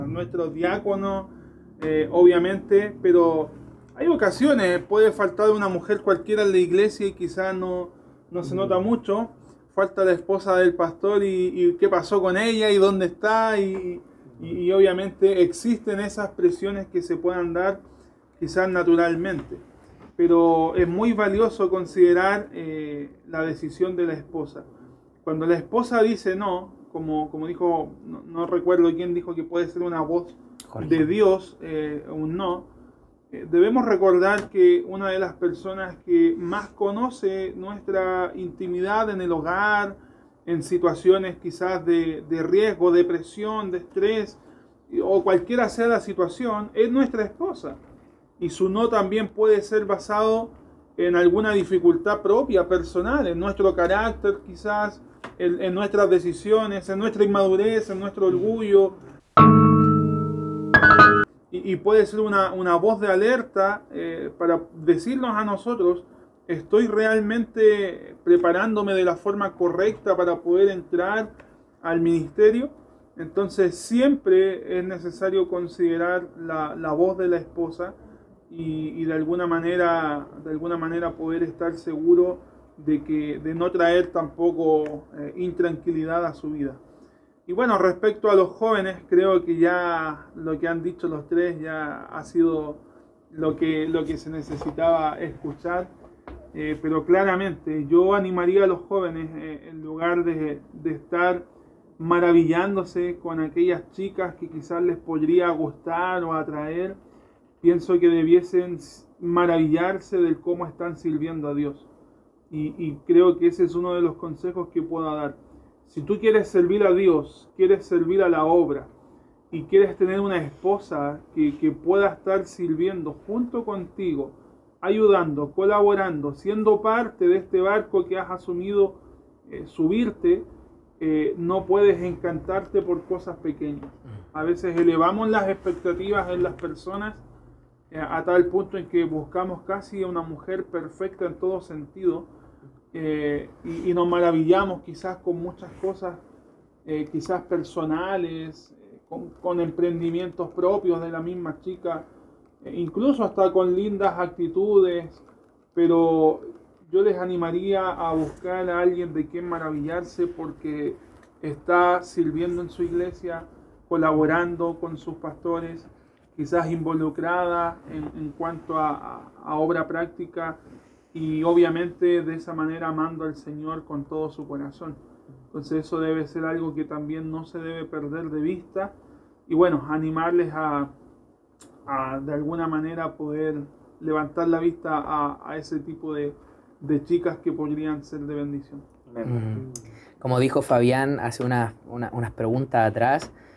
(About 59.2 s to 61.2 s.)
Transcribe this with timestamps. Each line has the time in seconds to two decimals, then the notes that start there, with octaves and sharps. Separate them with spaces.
59.37 G#2 D#3 A3 D#4 C#6 E6
60.74 G#6
60.83 F#6
60.90 E6
60.99 D#6 F#6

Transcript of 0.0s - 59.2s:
nuestros diáconos, eh, obviamente, pero hay ocasiones, puede faltar una mujer cualquiera en la iglesia y quizás no, no se nota mucho. Falta la esposa del pastor y, y qué pasó con ella y dónde está y, y, y obviamente existen esas presiones que se puedan dar quizás naturalmente. Pero es muy valioso considerar eh, la decisión de la esposa. Cuando la esposa dice no, como, como dijo, no, recuerdo quién dijo que puede ser una voz de Dios, eh, un no, eh, debemos recordar que una de las personas que más conoce nuestra intimidad en el hogar, en situaciones quizás de, de riesgo, depresión, de estrés, o cualquiera sea la situación, es nuestra esposa y su no también puede ser basado en alguna dificultad propia, personal, en nuestro carácter quizás, en, nuestras decisiones, en nuestra inmadurez, en nuestro orgullo,